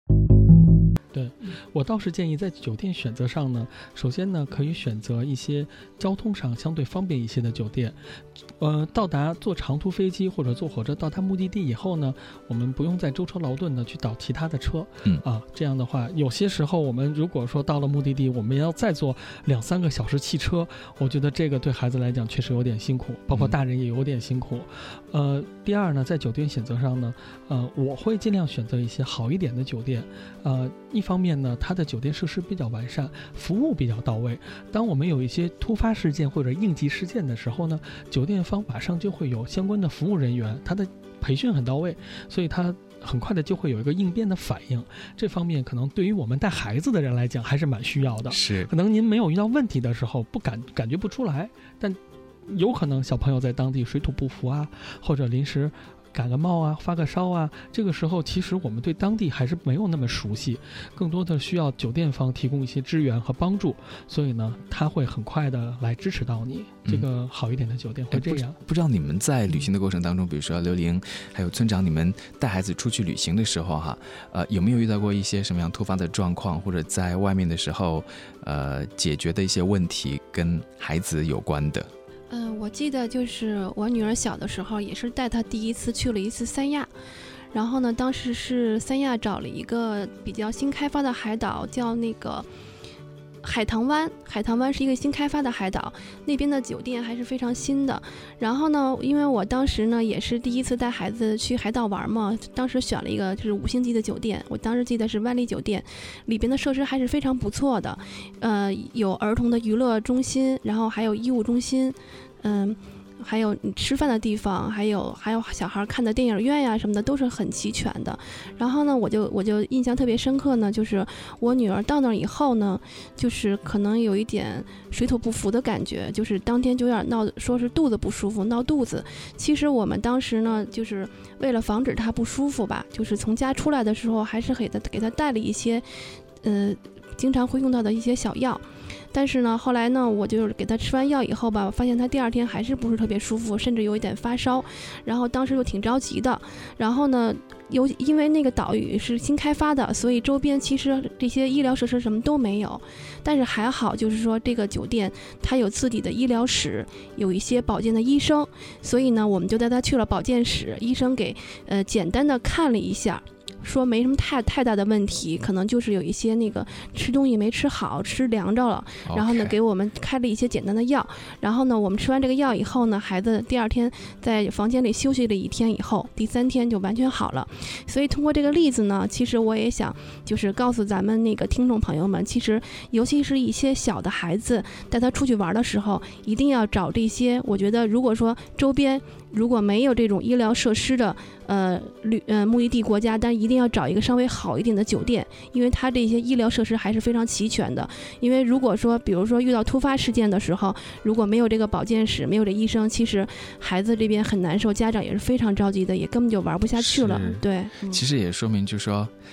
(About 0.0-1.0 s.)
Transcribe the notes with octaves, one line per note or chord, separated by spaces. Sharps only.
G#1
G#1
E3
G#1